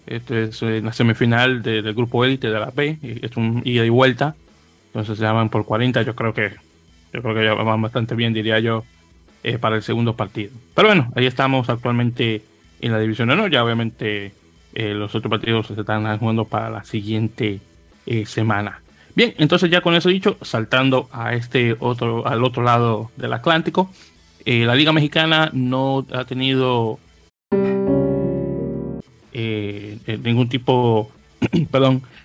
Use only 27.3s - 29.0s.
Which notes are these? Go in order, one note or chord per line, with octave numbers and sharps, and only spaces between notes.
C3 G3
C#2 C#4
F3
A#3